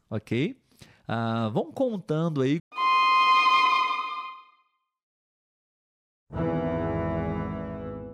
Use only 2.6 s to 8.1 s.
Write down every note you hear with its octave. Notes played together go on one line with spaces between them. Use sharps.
C6 D#6
G#1 E2 E3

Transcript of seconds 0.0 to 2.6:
ok? Ah, vão contando aí